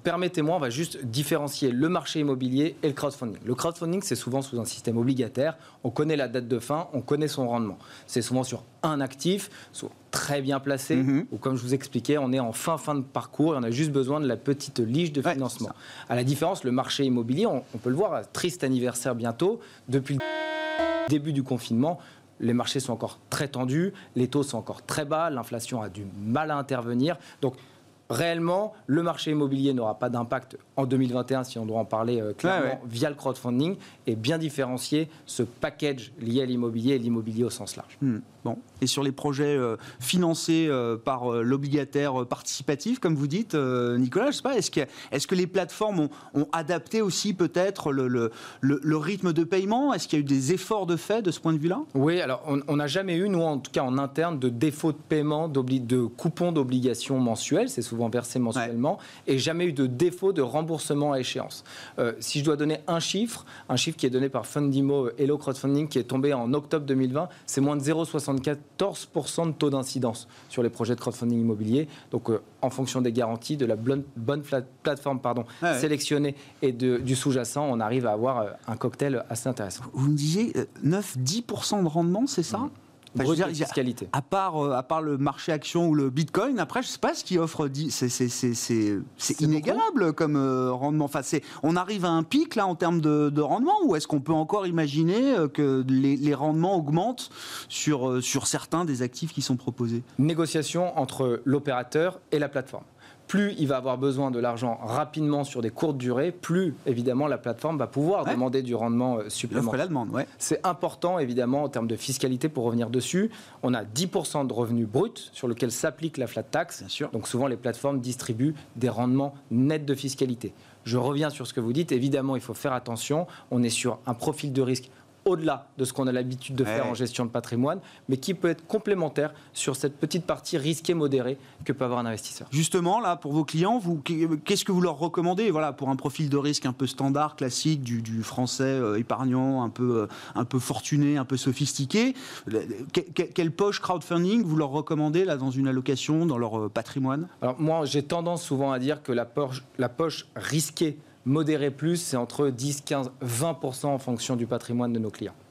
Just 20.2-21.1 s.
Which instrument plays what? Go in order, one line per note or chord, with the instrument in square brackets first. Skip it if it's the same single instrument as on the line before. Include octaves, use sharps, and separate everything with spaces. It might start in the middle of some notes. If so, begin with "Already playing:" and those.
Already playing: [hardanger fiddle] D#4 [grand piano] F4
[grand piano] E4